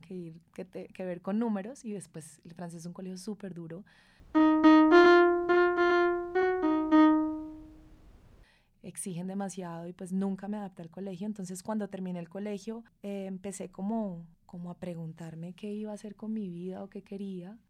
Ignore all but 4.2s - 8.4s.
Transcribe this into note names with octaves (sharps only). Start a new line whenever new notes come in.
D#4
D#4
F4
F4
F4
F#4
D#4
D#4